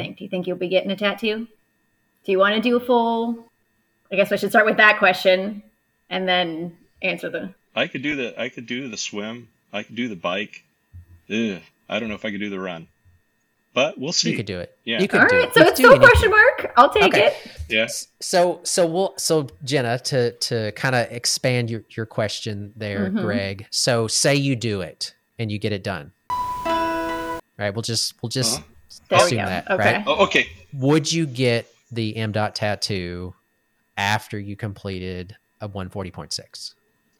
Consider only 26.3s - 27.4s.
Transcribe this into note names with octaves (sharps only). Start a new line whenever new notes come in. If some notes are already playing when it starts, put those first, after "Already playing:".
Already playing: B5
E4 B4
B5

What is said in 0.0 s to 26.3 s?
think? Do you think you'll be getting a tattoo? Do you want to do a full? I guess I should start with that question and then answer the. I could do the I could do the swim. I could do the bike. Ugh, I don't know if I could do the run, but we'll see. you could do it. Yeah. You could All do right, it. so You it's still a question mark. I'll take Okay. it. Yeah. So so we'll so Jenna to to kind of expand your your question there, Mhm. Greg. So say you do it and you get it done,